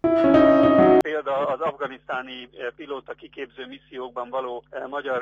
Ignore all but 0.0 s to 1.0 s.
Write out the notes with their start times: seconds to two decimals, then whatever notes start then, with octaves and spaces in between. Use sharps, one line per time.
0.04 E4
0.24 C#4
0.34 D#4
0.63 D#4
0.78 F#3